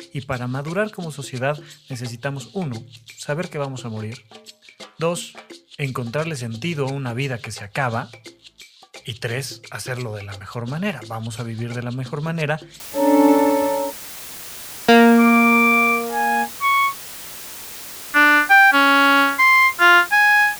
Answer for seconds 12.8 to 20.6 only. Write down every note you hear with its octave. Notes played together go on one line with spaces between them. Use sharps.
C#4 D4 A4 C#5 A#5
A#3
D6
G#5
C#6
D4
G5
C#4
C6
F4
G#5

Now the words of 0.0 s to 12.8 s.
y para madurar como sociedad necesitamos, uno, saber que vamos a morir. Dos, encontrarle sentido a una vida que se acaba. Y tres, hacerlo de la mejor manera. Vamos a vivir de la mejor manera,